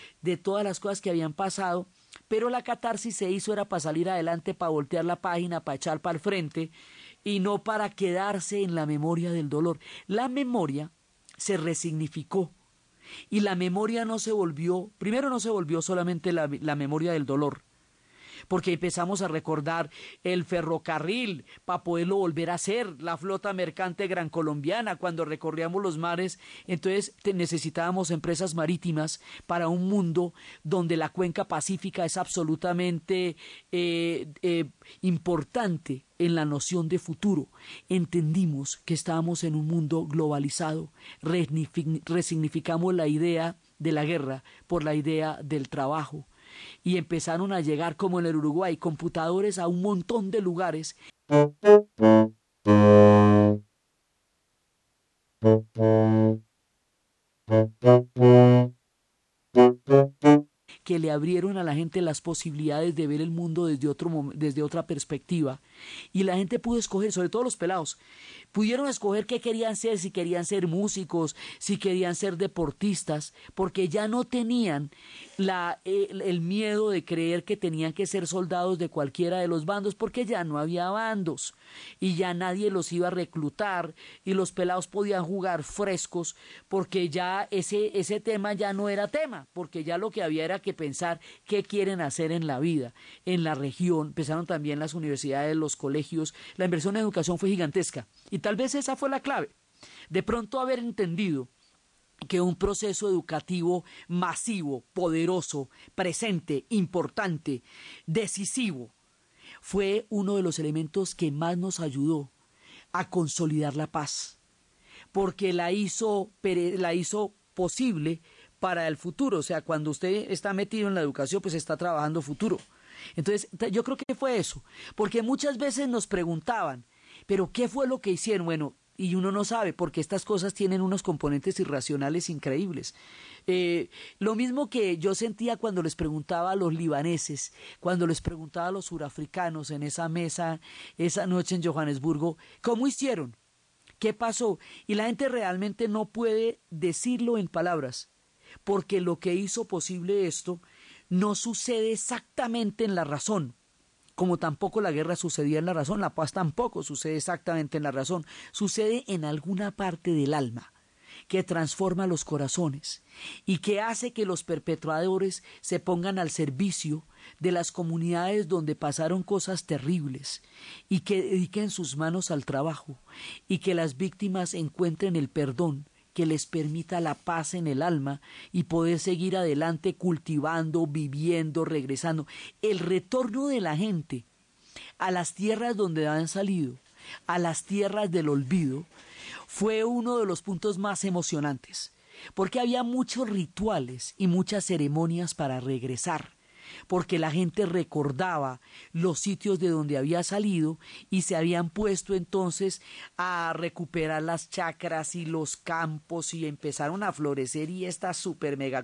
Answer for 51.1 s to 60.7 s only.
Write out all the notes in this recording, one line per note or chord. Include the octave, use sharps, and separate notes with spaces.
D3
G#3
A2
G#2
A2
A2
A2
B2
B2
B2
C#3
D3